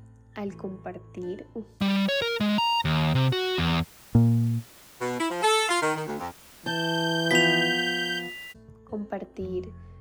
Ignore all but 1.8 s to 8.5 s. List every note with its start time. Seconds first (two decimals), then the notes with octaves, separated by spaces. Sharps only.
1.81 G3
2.09 C#5
2.22 A#4
2.40 G#3
2.58 A#5
2.85 D#2
3.15 C3
3.32 F#4
3.58 E2
4.15 A#2
5.01 B2
5.19 E4
5.30 F3
5.42 A4
5.69 F4
5.81 D#3
5.95 D#3
6.07 D2
6.18 F2
6.66 E3 A5 G6
7.31 F3 B3 B6 F7